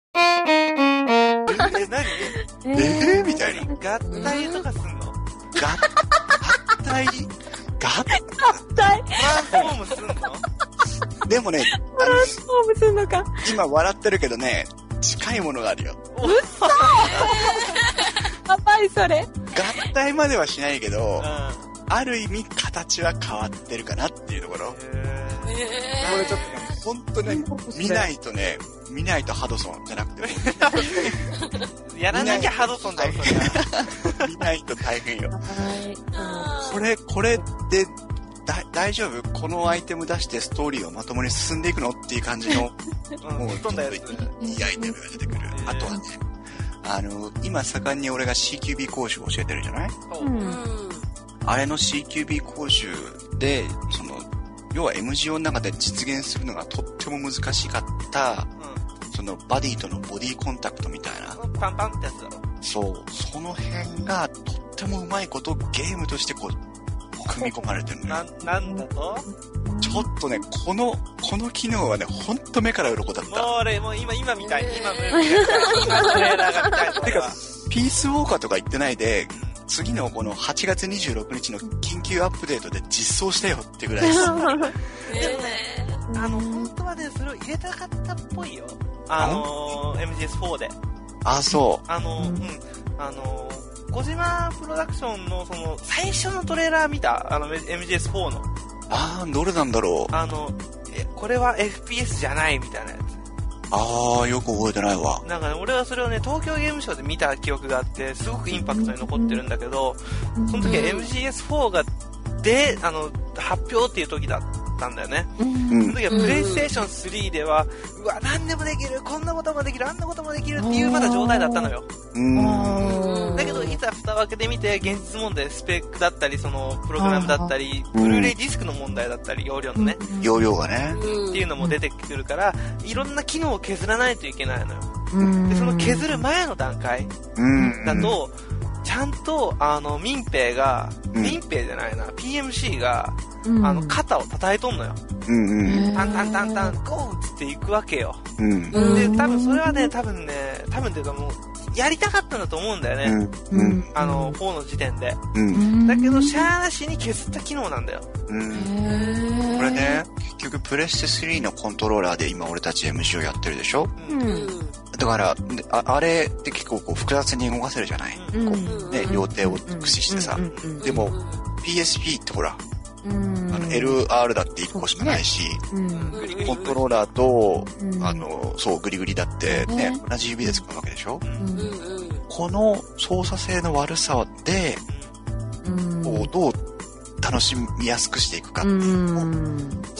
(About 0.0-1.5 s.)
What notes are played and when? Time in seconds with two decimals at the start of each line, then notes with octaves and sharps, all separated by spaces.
0.16 F4
0.47 D#4
0.78 C#4
1.08 A#3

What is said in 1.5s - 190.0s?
え、何？えー、みたいな。合体とかすんの？合体、合大トランスフォームすんの？でもね、トランスフォームするのか。今笑ってるけどね、近いものがあるよ。やばい、それ。合体まではしないけど、うん。ある意味形は変わってるかなっていうところ。こえれちょっとね、ほんとね、見ないとね、見ないとハドソンじゃなくて、やらなきゃハドソンだよ、それは。見ないと大変よ。はい。ーこれ、これでだ、大丈夫？このアイテム出してストーリーをまともに進んでいくの？っていう感じの、うん、もう、吹っ飛んだやつ。いいアイテムが出てくる。ーあとはね、あの、今盛んに俺が CQB 講習を教えてるじゃない？そううんうん。あれの CQB 講習 で、その、要は MGO の中で実現するのがとっても難しかった、そのバディとのボディコンタクトみたいな。うん。パンパンってやつだろ。そう。その辺がとってもうまいことゲームとしてこう、組み込まれてるのなよ。、なんだと？ちょっとね、この、この機能はね、ほんと目から鱗だった。もう俺、もう今、今みたい。今、今、今、トレーラーが見たいのてか。ピースウォーカーとか言ってないで、次のこの8月26日の緊急アップデートで実装してよってぐらいです。えあの、本当はね、それを入れたかったっぽいよ。あのー、MGS4 で。あ、そう。あのー、ううんん。あのー、小島プロダクションのその、最初のトレーラー見たあの、MGS4 の。あー、どれなんだろう。あの、え、これは FPS じゃないみたいなやつ。あー、よく覚えてないわ。なんかね、俺はそれをね、東京ゲームショウで見た記憶があって、すごくインパクトに残ってるんだけど、その時は MGS4 が、で、あの、発表っていう時だったんだよね。うんうんその時はプレイステーション3では、うわ、何でもできる、こんなこともできる、あんなこともできるっていうまだ状態だったのよ。うーん。だけど、いざ蓋を開けてみて、現実問題、スペックだったり、その、プログラムだったり、うんブルーレイディスクの問題だったり、容量のね、容量がね。うん。っていうのも出てくるから、いろんな機能を削らないといけないのよ。うんで、その削る前の段階うん。だと、ちゃんと、あの、民兵が、うん民兵じゃないな、PMC が、うんあの、肩を叩いとんのよ。うんうん。タンタンタンタン、ゴーっつって行くわけよ。うん。うんで、多分それはね、多分ね、多分っていうかもう、やりたかったんだと思うんだよね。うん。うん。あの、4の時点で。うん。だけど、シャーなしに削った機能なんだよ。うん。これね、結局プレステ3のコントローラーで今俺たち MG をやってるでしょ？うん。から、でああれって結構こう複雑に動かせるじゃない、うん。こうね、両手を駆使してさ。でも、PSP ってほら、うん。あの LR だって1個しかないし、うん。コントローラーと、うん。あの、そう、グリグリだってね、ね同じ指で使うわけでしょ？うん。この操作性の悪さで、どう楽しみやすくしていくかってういうのを、ん。